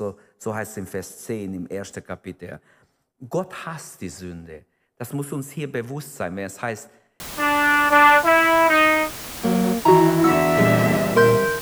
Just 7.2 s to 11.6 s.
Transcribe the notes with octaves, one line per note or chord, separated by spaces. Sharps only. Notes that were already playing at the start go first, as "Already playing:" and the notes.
D4
D4
E4
D#4
F#3 A#3
D#3 E3 E4 F#4 A#5
E2 D3 F#4 E5 E6
A#2 G3 G#3 C4
A#4 C6 G6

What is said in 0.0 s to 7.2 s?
So, so heißt es im Vers 10 im ersten Kapitel. Gott hasst die Sünde. Das muss uns hier bewusst sein, wenn es heißt,